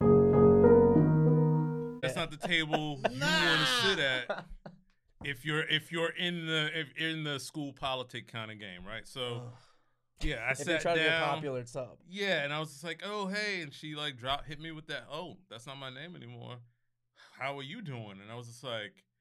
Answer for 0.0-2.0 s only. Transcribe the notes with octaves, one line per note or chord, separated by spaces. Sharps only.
F#1 G#4
F#1 G#4
B3 A#4
D#3
B3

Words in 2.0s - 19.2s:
That's not the table you want to sit at if you're if you're in the if in the school politic kind of game, right? So Ugh. yeah, I if you're sat trying to get down. popular, it's up. Yeah, and I was just like, "Oh, hey," and she like dropped hit me with that. Oh, that's not my name anymore. How are you doing? And I was just like,